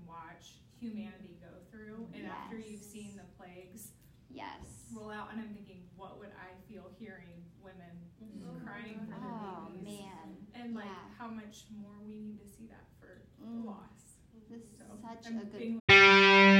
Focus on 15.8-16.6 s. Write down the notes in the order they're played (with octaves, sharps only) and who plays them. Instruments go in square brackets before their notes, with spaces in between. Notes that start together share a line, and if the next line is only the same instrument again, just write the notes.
[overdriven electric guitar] G3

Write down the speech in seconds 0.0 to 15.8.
watch humanity go through, and after you've seen the plagues Yes. roll out, and I'm thinking, what would I feel hearing women crying for their Oh babies? man. And like Yeah. how much more we need to see that for Mm. the loss. This is So such I'm a good being